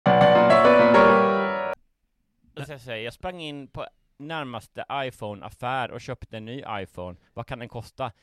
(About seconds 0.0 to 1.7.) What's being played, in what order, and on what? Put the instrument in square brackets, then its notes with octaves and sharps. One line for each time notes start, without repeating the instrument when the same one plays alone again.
[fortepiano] B1 [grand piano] D5 F#5
[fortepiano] B1 [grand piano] D5 F#5
[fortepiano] A#2
[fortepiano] A#2 [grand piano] C#5 E5
[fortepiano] B3 [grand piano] B4 D5
[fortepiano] A#2
[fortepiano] G3 [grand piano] A#4 C#5
[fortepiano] G3